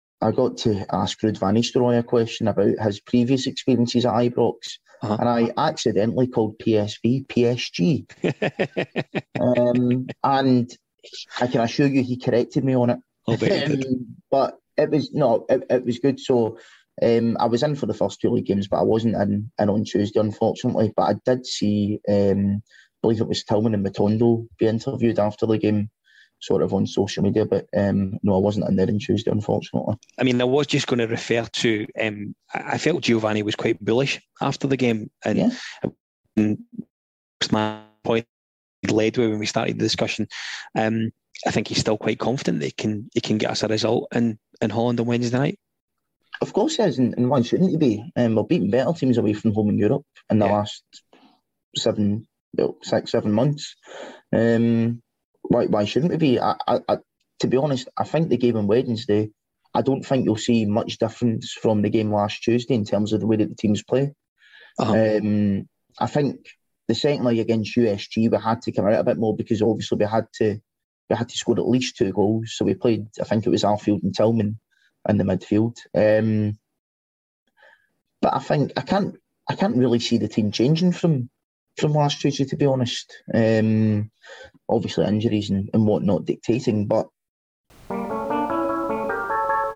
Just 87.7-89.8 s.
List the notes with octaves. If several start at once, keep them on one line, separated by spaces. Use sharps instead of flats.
G3 A#3
A3 C#4
A#3 D4
C#4 E4
C#4 E4
A3 C#4
G4 A#4
A4 C#5
A4 C#5